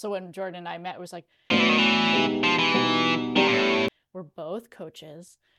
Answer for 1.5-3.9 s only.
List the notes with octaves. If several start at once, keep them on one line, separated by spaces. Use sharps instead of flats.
A2 F3 F#3 B3 D4
E3
D#3
E3
B2 G#3 B3 D#4 G4
F3
E3
B2 G3 B3 D#4
D#3 G3 B3 D4 G4
A#2
A2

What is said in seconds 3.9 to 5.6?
we're both coaches.